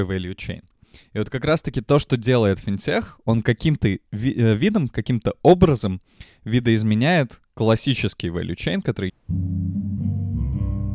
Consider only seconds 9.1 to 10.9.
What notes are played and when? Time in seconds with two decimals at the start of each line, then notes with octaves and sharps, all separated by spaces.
9.29 F#2 E3 G3 C#4
9.74 G2 G3 G#3
9.97 G2 D3 F3 A#3
10.33 C2 A2 E3
10.53 B1 G2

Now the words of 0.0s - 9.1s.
value chain. И вот как раз-таки то, что делает финтех, он каким-то э, видом, каким-то образом видоизменяет классический value chain, который